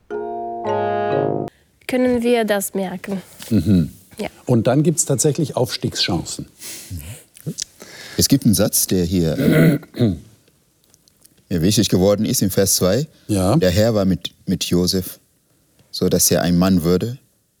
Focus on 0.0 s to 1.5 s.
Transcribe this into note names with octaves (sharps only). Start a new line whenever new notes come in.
A#2 G#4 A#5
G#2 G#3 C#5 D#5 F5 A5
G#1 C#3 C#5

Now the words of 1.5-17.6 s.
können wir das merken. Ja. Und dann gibt es tatsächlich Aufstiegschancen. Es gibt einen Satz, der hier mir wichtig geworden ist, im Vers 2. Ja. Der Herr war mit, mit Josef, so dass er ein Mann würde,